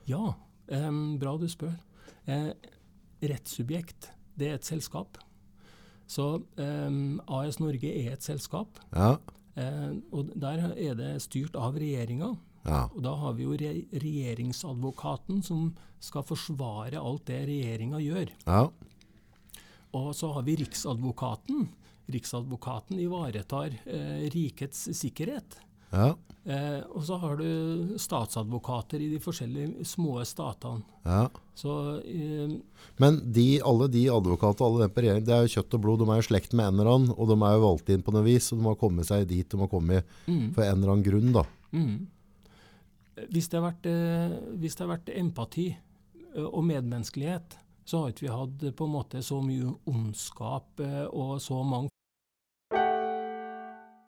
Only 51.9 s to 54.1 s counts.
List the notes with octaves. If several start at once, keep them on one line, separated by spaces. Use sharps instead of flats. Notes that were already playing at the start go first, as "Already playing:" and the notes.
A3 G4 F#5